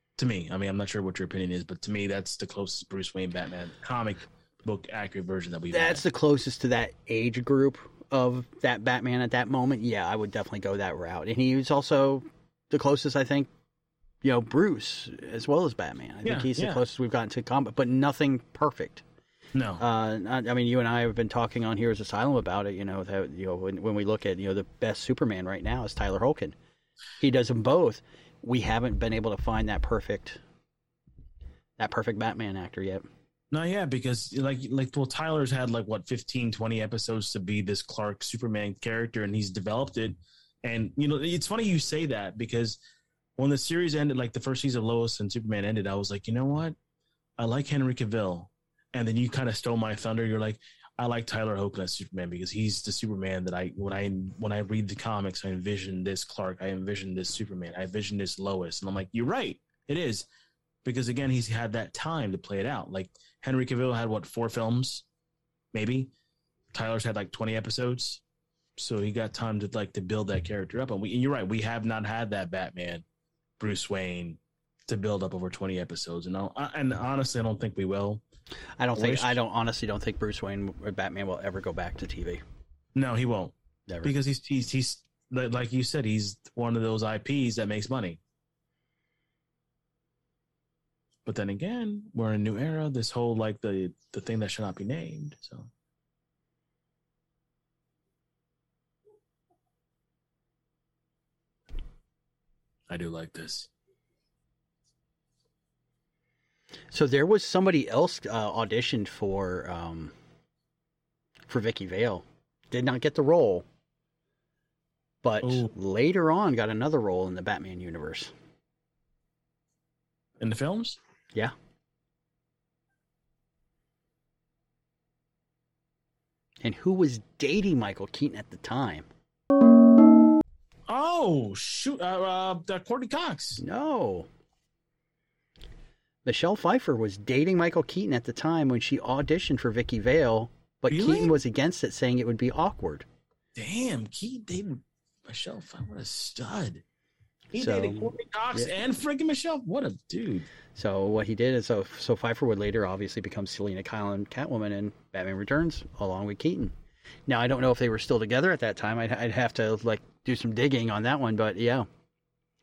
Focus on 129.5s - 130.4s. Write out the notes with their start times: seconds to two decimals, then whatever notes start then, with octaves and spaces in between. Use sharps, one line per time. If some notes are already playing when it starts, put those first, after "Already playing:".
Already playing: C#4 C#5
129.61 A#3
129.98 D#4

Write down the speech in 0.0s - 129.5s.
to me. I mean, I'm not sure what your opinion is, but to me, that's the closest Bruce Wayne Batman comic book accurate version that we've That's had. the closest to that age group of that Batman at that moment. Yeah, I would definitely go that route. And he was also the closest, I think, you know, Bruce as well as Batman. I Yeah, think he's yeah. the closest we've gotten to combat, but nothing perfect. no. Uh, I mean, you and I have been talking on Heroes Asylum about it. You know, that you know when, when we look at you know the best Superman right now is Tyler Hoechlin. He does them both. We haven't been able to find that perfect, that perfect Batman actor yet. No, yeah, because like like well, Tyler's had like what 15, 20 episodes to be this Clark Superman character, and he's developed it. And you know, it's funny you say that because when the series ended, like the first season of Lois and Superman ended, I was like, you know what, I like Henry Cavill, and then you kind of stole my thunder. You're like, I like Tyler Hoechlin as Superman because he's the Superman that I when I when I read the comics, I envision this Clark, I envision this Superman, I envision this Lois, and I'm like, you're right, it is because again, he's had that time to play it out. Like Henry Cavill had what four films, maybe. Tyler's had like twenty episodes, so he got time to like to build that character up. And we, and you're right, we have not had that Batman, Bruce Wayne, to build up over twenty episodes. And I'll, and honestly, I don't think we will. I don't think Wish- I don't honestly don't think Bruce Wayne or Batman will ever go back to TV. No, he won't Never. because he's he's he's like like you said, he's one of those IPs that makes money. But then again, we're in a new era. This whole like the the thing that should not be named. So I do like this. So there was somebody else uh, auditioned for um, for Vicki Vale. Did not get the role, but Oh. later on got another role in the Batman universe. In the films? Yeah. And who was dating Michael Keaton at the time?